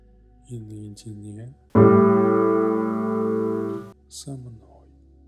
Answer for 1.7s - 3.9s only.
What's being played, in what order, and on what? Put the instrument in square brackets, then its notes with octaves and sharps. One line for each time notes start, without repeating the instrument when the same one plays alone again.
[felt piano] A2 G3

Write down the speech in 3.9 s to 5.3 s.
со мной